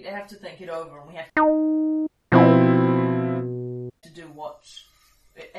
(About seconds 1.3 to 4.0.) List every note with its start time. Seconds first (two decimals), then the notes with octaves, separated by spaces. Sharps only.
1.37 D#4
2.32 B2 F3 C4 E4